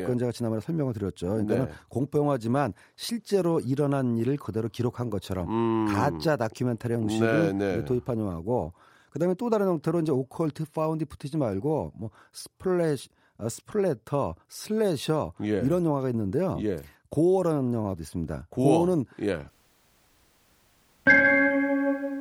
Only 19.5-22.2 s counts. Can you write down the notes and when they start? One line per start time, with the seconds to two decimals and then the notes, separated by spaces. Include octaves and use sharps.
21.07 C#4 G6 G#6 C7